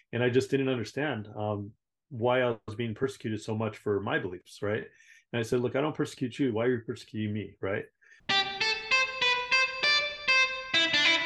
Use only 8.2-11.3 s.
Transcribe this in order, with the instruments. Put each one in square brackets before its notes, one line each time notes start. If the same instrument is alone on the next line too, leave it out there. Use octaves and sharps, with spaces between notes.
[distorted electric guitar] G4
A4
C5
B4
C5
D5
C5
E4
D4
E4